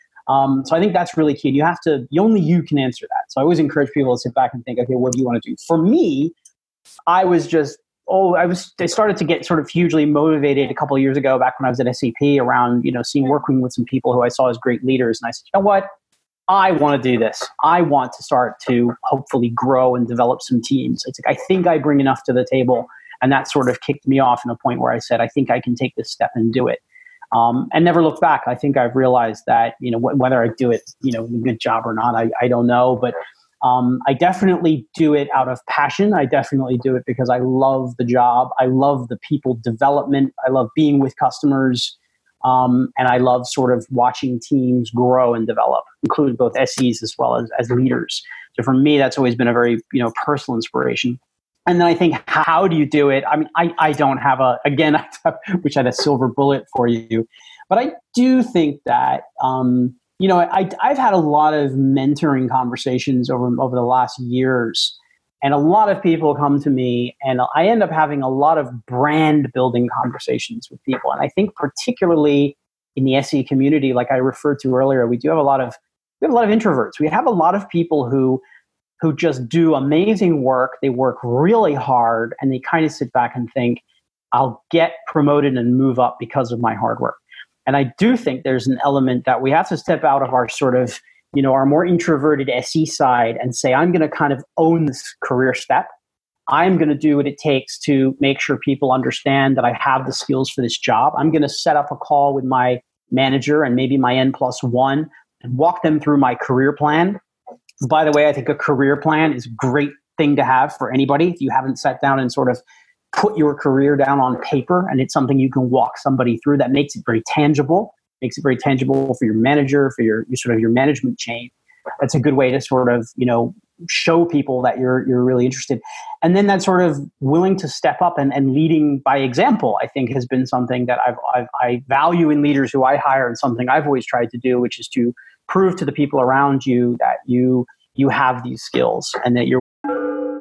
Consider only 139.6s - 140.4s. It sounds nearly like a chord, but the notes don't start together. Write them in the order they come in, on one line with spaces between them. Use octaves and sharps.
D4 B4 C5 A4